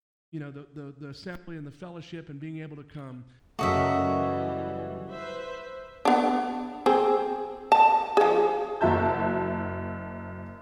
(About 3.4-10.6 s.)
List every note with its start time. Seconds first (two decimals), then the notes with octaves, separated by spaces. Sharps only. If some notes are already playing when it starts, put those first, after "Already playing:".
3.59 F#2 C#3 A3 F#4 A#4 D#5 E5
3.98 E3 G3
5.10 B4 C5 E5
6.05 B3 D4
6.86 C4 G#4
7.72 A5
8.17 F3 G#4
8.81 F#1 F#2 F#4 E5 A5 G6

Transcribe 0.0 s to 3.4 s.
you know, the, the, the assembly and the fellowship and being able to come.